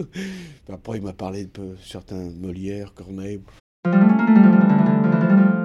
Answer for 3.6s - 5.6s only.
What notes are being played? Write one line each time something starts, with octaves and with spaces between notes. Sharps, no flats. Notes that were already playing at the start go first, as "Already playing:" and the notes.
F3
G3
A3
C#4
A#3
A3
G3
F3
G3
E3
D3
E3
D3
F3
E3
F3
G3
F3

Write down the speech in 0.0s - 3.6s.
Après, il m'a parlé de certains Molière, Corneille,